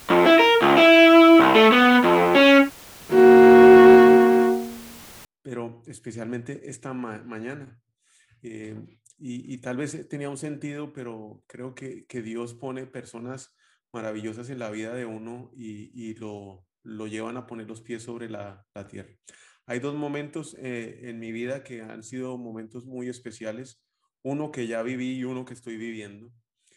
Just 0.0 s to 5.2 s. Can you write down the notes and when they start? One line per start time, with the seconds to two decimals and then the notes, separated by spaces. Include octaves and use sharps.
0.10 F2
0.26 E4
0.39 A#4
0.62 C#2
0.77 E4
1.39 C2
1.55 A3
1.72 B3
2.04 F2
2.35 C#4
3.14 A#3 F#4